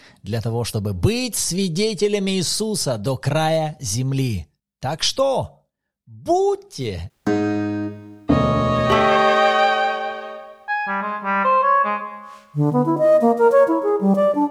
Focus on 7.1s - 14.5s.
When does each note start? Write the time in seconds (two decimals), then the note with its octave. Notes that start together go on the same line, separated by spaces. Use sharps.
7.27 G#2 D#4
8.29 E1 D2 C#5 D#5
8.90 A3 G4 G5 F#7
10.68 G#5
10.88 G3
11.02 G#3
11.24 G3
11.44 C5
11.63 C#5
11.84 G#3
12.55 D3
12.73 B3
12.86 E4
12.98 D#5
13.21 A#3
13.38 A#4
13.52 C#5
13.68 E4
13.83 G#4
14.01 G3
14.16 D5
14.35 D4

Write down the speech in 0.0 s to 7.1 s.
для того, чтобы быть свидетелями Иисуса до края земли. Так что будьте